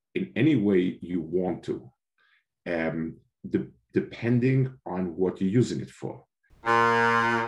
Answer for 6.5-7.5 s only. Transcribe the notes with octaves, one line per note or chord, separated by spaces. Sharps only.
A#2